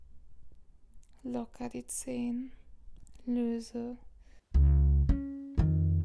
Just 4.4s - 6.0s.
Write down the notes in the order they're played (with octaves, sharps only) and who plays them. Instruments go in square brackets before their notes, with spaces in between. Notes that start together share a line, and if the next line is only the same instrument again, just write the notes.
[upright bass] C#2
C#4
F2 D#3